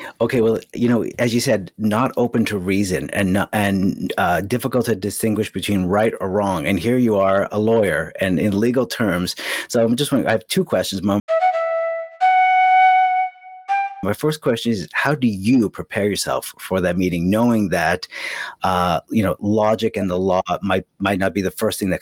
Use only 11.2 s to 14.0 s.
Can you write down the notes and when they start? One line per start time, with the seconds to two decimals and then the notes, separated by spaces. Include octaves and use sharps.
11.29 E5
11.41 F#5
11.53 E5
12.21 F#5
13.69 G5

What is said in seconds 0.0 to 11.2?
Okay, well, you know, as you said, not open to reason and and uh, difficult to distinguish between right or wrong. And here you are, a lawyer, and in legal terms. So I'm just wondering. I have two questions. Mom.